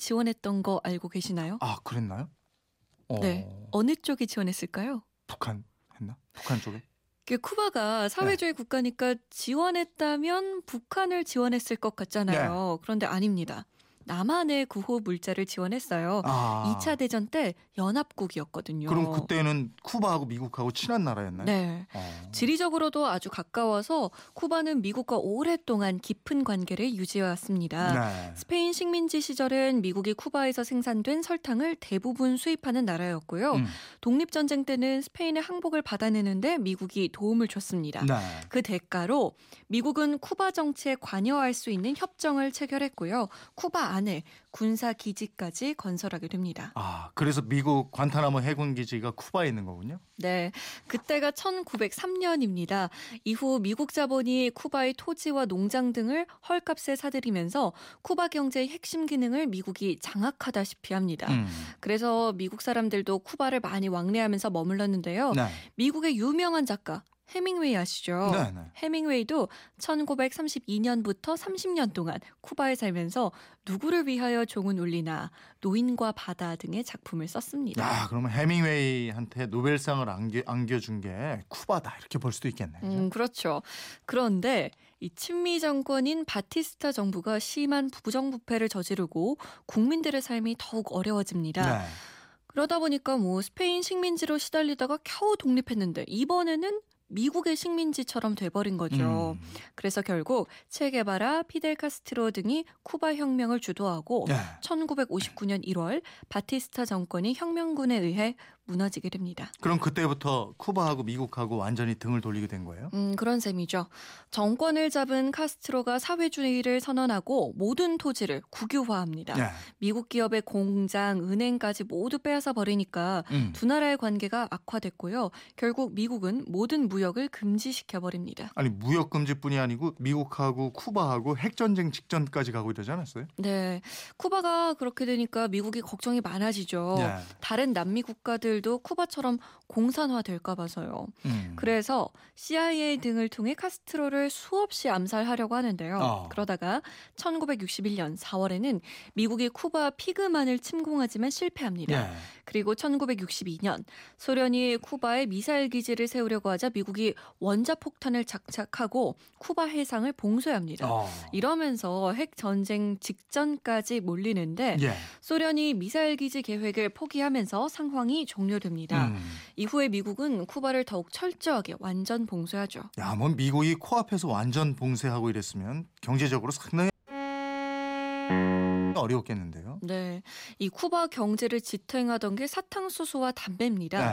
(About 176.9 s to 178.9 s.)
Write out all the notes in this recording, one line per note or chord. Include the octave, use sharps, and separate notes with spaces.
C#4
F#2